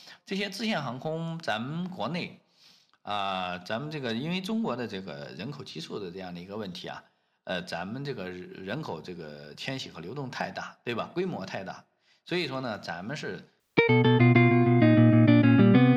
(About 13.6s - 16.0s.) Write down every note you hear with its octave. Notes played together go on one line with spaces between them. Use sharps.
A#4
B2 A4
B2 A4
B2 F4
B2 F4
B2
B2
A#2 D#4
A#2
A#2
A#2 D4
A#2 C#4
A#2 G3
C3 B3